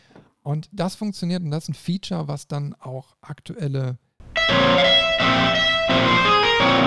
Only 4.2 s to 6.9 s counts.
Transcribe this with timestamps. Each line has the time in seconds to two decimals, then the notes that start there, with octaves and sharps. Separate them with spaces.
4.37 E5
4.49 A#2 F3 C4 C#5
4.78 F5
4.84 E5
5.20 A#2 F3 C4 E5
5.55 E5
5.89 A#2 F3 C4 E5
6.08 C5
6.25 G#4
6.43 A#4
6.60 A#2 F3 C4 C#5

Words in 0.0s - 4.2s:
Und das funktioniert und das ist ein Feature, was dann auch aktuelle